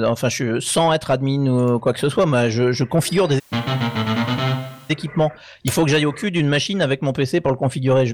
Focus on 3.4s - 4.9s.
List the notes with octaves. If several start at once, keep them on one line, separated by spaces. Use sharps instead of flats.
A#2
C3
A#2
A2
A2
A#2
B2
C3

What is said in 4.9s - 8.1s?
équipements. Il faut que j'aille au cul d'une machine avec mon PC pour le configurer.